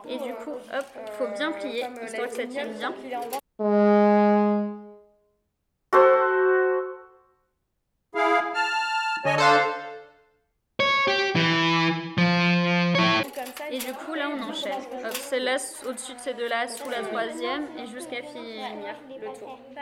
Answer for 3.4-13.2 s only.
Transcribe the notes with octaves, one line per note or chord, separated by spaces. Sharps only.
G#3
F#4 A4 C5
E4 G#4 F5
A5 F6
D3 C#5 D#5 G#5
D4 A4 C5 F5
C#5
G4
E3
F3
E4 C#5